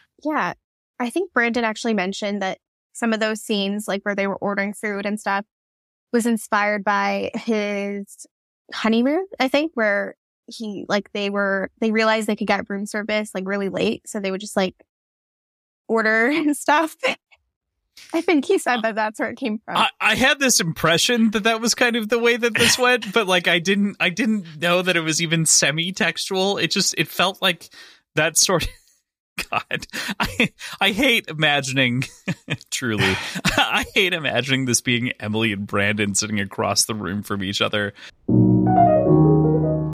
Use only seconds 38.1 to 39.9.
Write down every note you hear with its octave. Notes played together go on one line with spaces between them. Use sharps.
B1 A#2 F#3
F#5
F5
D#5
C#5
D#2 C#3 F#3 F#4
G#4
A#4
B4
D#5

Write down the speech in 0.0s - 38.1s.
Yeah, I think Brandon actually mentioned that some of those scenes, like where they were ordering food and stuff, was inspired by his honeymoon. I think where he like they were they realized they could get room service like really late, so they would just like order and stuff. I think he said that that's where it came from. I, I, had this impression that that was kind of the way that this went, but like I didn't, I didn't know that it was even semi-textual. It just, it felt like that sort of. God, I I hate imagining. truly, I hate imagining this being Emily and Brandon sitting across the room from each other,